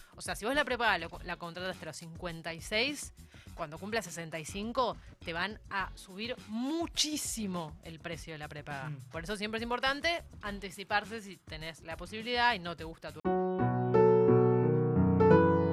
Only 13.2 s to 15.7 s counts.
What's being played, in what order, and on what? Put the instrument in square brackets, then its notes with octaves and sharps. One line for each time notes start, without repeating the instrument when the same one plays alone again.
[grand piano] F#3 F#4
B2 F#4
F#3 A4
B2
D#3
F#2
A4
E3 B4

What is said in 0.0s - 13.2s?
O sea, si vos la prepaga lo- la contratas hasta los 56, cuando cumpla 65 te van a subir muchísimo el precio de la prepaga. Mm. Por eso siempre es importante anticiparse si tenés la posibilidad y no te gusta tu